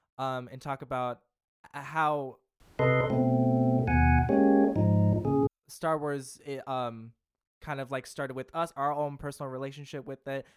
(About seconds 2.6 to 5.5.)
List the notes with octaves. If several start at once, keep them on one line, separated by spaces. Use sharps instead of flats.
C3 A4 B4 D#5 C6
B2 A3 C4
D#2 B2 F#5 G#5
G#3 A#3 C#4 G4 C#5
G#2 F3 D#4
A#2 C#3 G#4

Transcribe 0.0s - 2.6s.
um, and talk about how